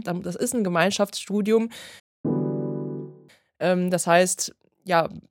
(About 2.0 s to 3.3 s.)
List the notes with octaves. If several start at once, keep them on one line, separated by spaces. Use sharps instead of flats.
D3 E3 F#3 G3 B3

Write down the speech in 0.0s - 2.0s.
das, das ist ein Gemeinschaftsstudium.